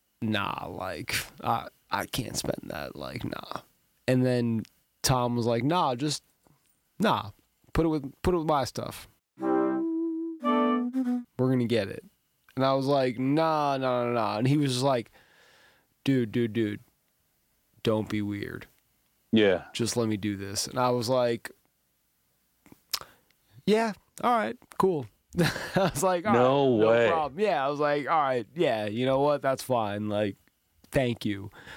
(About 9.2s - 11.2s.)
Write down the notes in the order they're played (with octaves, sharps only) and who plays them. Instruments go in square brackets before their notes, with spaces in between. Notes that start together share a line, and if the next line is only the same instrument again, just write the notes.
[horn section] C3 G3 C4 [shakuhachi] E4
[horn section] A3 D4 A4 D5 [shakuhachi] B3
[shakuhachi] C4
B3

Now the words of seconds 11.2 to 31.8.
We're gonna get it. And I was like, nah, nah, nah, nah. And he was just like, dude, dude, dude, don't be weird. Yeah. Just let me do this. And I was like, yeah, all right, cool. I was like, all No right, way. no problem. Yeah, I was like, all right, yeah, you know what? That's fine. Like, thank you.